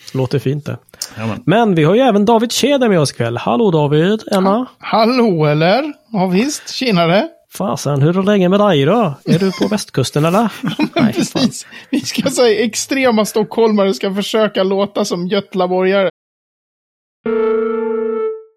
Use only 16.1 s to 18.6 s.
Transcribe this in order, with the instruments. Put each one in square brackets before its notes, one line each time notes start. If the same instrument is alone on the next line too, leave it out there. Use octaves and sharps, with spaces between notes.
[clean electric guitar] A#3 [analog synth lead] A4